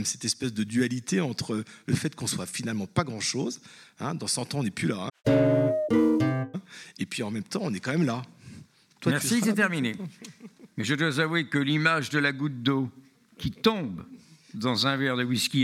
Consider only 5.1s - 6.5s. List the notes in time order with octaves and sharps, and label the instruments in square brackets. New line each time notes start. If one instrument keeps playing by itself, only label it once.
[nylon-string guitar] B2 D3 C#4 [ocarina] D#5
[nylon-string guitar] A#3 B4 [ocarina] D#4
[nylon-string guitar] C3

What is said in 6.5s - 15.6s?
hein. et puis en même temps, on est quand même là. Merci, c'est terminé. Mais je dois avouer que l'image de la goutte d'eau qui tombe dans un verre de whisky